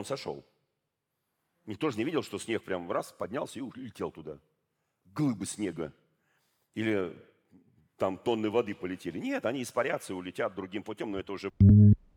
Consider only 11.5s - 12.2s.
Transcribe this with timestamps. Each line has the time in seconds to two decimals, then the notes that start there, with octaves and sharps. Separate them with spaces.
11.61 G2
11.69 G#2